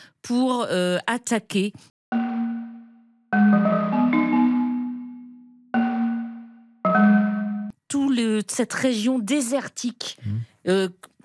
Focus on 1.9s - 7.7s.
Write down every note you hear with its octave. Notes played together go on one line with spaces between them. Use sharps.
A#3
G#3
F3
F#3
F3
B3
D#4
B3
A#3
F#3
G#3